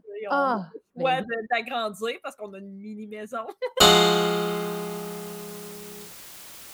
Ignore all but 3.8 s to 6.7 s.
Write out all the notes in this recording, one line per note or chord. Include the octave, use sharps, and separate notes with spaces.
F3 G#3 C4 F#4 C5 F5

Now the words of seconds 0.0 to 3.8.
On a le choix d'agrandir parce qu'on a une mini-maison.